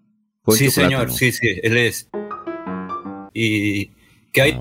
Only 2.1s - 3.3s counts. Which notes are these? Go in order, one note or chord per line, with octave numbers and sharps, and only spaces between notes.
G#3
D#6
E4
F#2
D6
G2